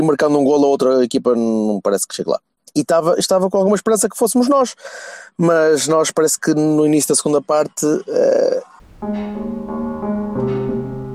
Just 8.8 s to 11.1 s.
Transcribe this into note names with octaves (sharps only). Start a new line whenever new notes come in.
G#3
D#2
D#2
G#3
C3
C3